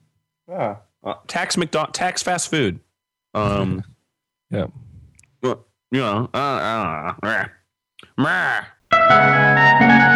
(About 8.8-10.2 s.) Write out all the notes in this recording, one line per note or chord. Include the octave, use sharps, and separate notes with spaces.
E5
C#3 G#3 B3 F#5
G#5
A#5
C#3 F#3 A#3 C#4 F#5
G#5
F#5